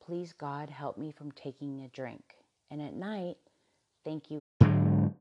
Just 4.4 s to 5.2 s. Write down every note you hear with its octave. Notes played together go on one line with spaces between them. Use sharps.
G#2 D3 F#3 G#3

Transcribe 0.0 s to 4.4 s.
please God, help me from taking a drink. And at night, thank you,